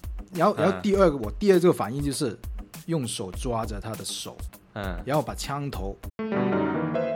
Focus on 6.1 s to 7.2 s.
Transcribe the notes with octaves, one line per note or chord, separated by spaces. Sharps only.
A3
B2 D3 G3
F#2 D#4 D5 F6
D#3 E3 A#3
B4 C5 E5